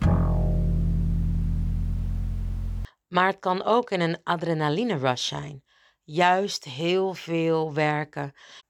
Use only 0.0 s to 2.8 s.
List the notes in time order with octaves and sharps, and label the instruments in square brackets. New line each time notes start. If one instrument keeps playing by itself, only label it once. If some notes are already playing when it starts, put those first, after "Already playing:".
[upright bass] F1 E3